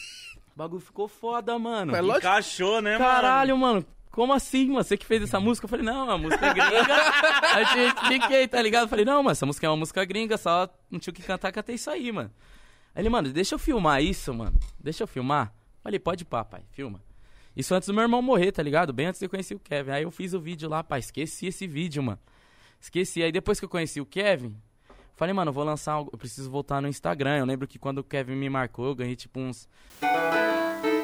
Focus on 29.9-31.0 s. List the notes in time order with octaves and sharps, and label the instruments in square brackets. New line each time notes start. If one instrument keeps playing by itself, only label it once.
[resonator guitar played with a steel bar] D4 B4 F#5
[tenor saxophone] E3 [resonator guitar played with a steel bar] B4 G#5
[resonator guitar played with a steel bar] A3 A4 B4 [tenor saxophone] E4
[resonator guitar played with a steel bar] G2
[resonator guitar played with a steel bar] D#4 E4 [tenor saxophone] A4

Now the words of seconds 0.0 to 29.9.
o bagulho ficou foda, mano. Lógico. Encaixou, né, Caralho, mano. Como assim, mano? Você que fez essa música? Eu falei, não, a música é gringa. aí eu expliquei, tá ligado? Eu falei, não, mano, essa música é uma música gringa, só não tinha o que cantar, cantei isso aí, mano. Aí ele, mano, deixa eu filmar isso, mano. Deixa eu filmar. Falei, pode pá, pai, filma. Isso antes do meu irmão morrer, tá ligado? Bem antes de eu conhecer o Kevin. Aí eu fiz o vídeo lá, pai, esqueci esse vídeo, mano. Esqueci. Aí depois que eu conheci o Kevin, falei, mano, eu vou lançar algo, eu preciso voltar no Instagram. Eu lembro que quando o Kevin me marcou, eu ganhei tipo uns